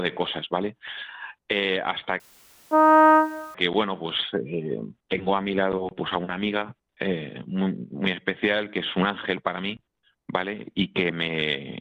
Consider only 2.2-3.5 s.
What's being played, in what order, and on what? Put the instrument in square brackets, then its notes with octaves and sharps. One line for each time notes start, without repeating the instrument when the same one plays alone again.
[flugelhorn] D#4